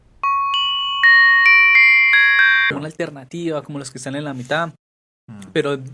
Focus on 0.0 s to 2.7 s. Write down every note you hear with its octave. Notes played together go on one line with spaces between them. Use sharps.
C#6
F#7
A#6
D7
C7
G#6
G6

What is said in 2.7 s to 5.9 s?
como una alternativa, como los que están en la mitad. Mm. Pero